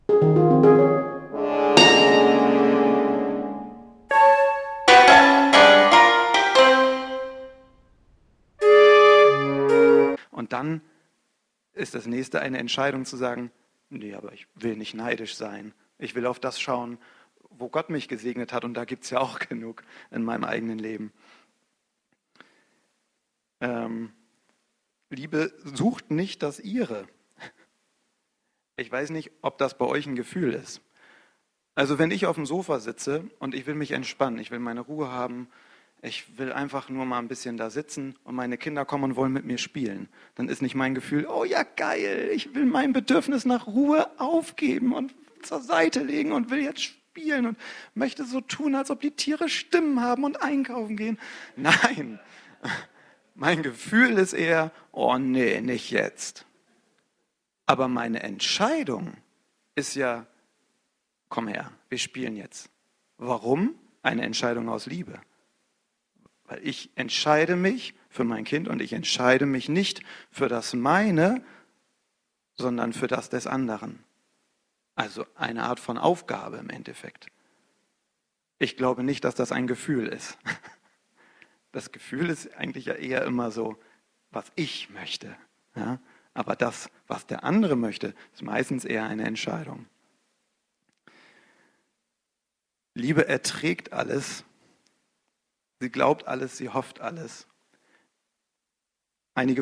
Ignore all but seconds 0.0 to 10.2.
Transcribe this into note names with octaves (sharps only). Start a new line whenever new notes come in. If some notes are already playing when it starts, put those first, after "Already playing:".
G#4
D#3
F4
C4
G#4
C#5
A2 D3 G#3
C#3 A#3 A#5
C#5 A5
B3 F#4 G4 B4
C#4 E5 A5
G3 G#3 B3 D4
F4 A#4
G4
C4 C5
G#4 D5
C#3
A#4